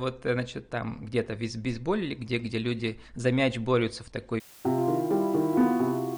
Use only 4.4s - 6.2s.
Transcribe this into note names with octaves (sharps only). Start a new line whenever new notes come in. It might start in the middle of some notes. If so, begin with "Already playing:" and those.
C3 F4
F4
D#3 E4
G3 E4
D#3 E4
F4
B3 F#4
C3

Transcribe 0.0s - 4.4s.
вот, значит, там где-то в бейсболе, где, где люди за мяч борются в такой